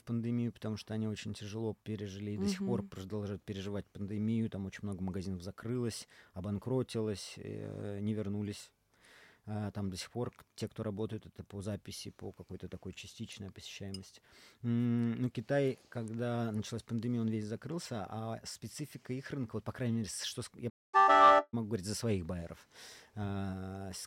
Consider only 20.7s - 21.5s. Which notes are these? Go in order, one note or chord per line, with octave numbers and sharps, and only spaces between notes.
G4 A5
D4 G4 D5 E5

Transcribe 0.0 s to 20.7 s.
в пандемию, потому что они очень тяжело пережили и до сих пор продолжают переживать пандемию. Там очень много магазинов закрылось, обанкротилось, не вернулись там до сих пор те, кто работают, это по записи, по какой-то такой частичной посещаемости. Ну, Китай, когда началась пандемия, он весь закрылся, а специфика их рынка, вот, по крайней мере, что я